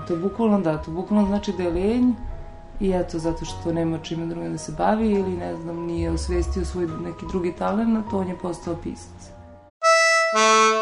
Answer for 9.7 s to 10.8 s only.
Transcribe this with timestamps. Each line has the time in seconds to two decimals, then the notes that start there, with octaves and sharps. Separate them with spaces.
9.84 E5
10.35 A3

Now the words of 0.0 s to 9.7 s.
To je bukvalno da, to bukvalno znači da je lenj i eto, zato što nema čime drugim da se bavi ili ne znam, nije osvestio svoj neki drugi talent, on je postao pisac.